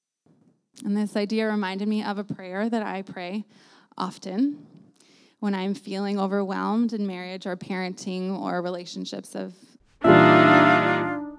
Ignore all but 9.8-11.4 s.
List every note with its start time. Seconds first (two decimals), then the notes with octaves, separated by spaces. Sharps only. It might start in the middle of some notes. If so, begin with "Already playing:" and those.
10.04 A#2 E3 G3 D4 D#4 F4 E5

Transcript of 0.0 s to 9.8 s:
And this idea reminded me of a prayer that I pray often when I'm feeling overwhelmed in marriage or parenting or relationships of